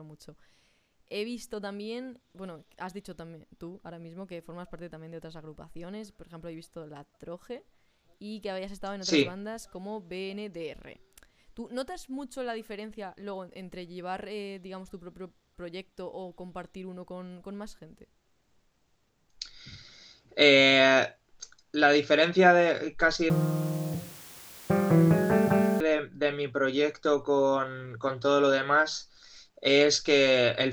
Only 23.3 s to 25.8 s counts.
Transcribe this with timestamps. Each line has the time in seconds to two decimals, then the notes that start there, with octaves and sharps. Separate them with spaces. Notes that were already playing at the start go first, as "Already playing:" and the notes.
Already playing: D#3 F3
24.70 F3 G3
24.90 E3 F#3
25.11 F#3 G#3
25.30 G3 A3
25.50 G3 A3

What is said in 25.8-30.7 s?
de, mi proyecto con, con, todo lo demás es que el